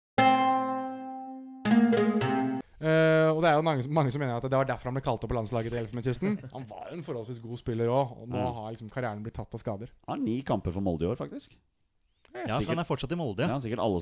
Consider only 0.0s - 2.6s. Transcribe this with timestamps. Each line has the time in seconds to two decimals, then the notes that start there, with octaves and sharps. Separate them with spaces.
0.18 C4
1.65 G#3
1.71 A#3
1.92 A#3
1.97 G#3
2.21 C3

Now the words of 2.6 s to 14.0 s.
Uh, og det er jo mange, mange som mener at det var derfor han ble kalt opp på landslaget til Elfenbenskysten. Han var jo en forholdsvis god spiller òg, og nå har liksom karrieren blitt tatt av skader. Han har ni kamper for Molde i år, faktisk. Ja, for Han er fortsatt i Molde. Ja, Ja. sikkert alle